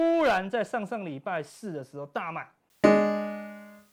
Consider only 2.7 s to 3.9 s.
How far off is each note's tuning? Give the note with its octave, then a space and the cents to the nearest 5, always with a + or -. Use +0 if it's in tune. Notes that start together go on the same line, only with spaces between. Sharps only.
G#3 -5 D4 +0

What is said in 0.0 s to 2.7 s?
然在上上礼拜四的时候大卖，